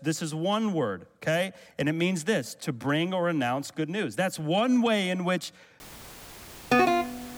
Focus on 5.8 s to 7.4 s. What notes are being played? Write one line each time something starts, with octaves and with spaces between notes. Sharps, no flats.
B3
F#4
F4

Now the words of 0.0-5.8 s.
this is one word, okay? And it means this, to bring or announce good news. That's one way in which